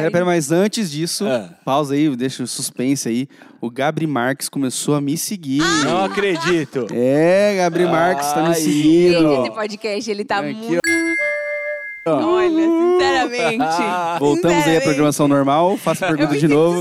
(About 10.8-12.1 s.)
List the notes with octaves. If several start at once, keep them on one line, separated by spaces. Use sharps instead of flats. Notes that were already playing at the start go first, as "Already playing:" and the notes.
E4 G#6 C7
D5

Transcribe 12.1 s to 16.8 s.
ó. Olha, sinceramente. Voltamos aí à programação normal. Faça a Eu pergunta de novo.